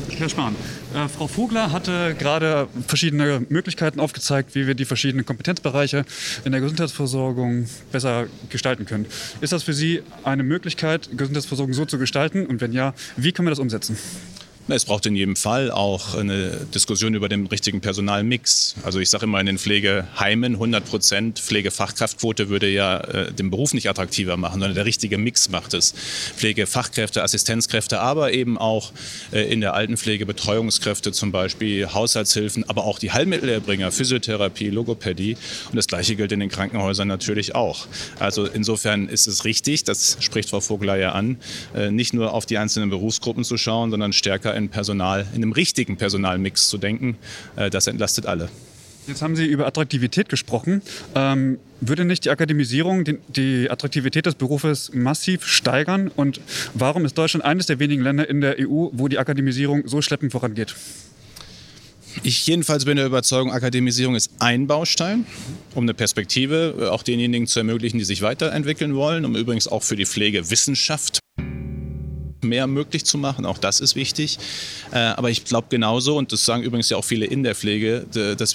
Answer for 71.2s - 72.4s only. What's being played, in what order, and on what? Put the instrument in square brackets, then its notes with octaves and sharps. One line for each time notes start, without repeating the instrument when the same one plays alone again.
[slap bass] D2 C3 F#3